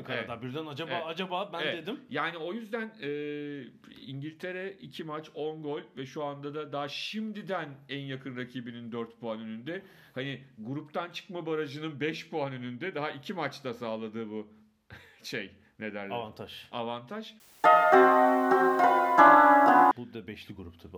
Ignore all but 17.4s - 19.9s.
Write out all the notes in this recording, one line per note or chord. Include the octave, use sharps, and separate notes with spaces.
D#5 F5 A5
C4 F#4
C4 F#4
F4 B4
C#4 D4 E4
B3 F4